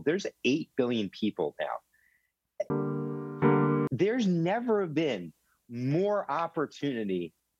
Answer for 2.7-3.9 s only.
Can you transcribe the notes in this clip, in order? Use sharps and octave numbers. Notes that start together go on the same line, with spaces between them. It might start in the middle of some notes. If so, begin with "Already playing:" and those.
Already playing: D3 G3 A#3
D3 G3 A#3